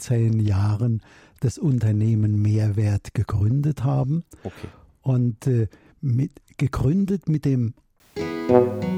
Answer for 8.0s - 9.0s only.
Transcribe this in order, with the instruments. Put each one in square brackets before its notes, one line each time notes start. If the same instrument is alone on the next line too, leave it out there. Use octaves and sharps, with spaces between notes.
[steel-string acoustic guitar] B3 E4 G#4
[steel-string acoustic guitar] G#2 [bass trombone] B2
[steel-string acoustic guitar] F#3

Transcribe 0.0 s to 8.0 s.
zehn Jahren das Unternehmen Mehrwert gegründet haben Okay. und äh, mit, gegründet mit dem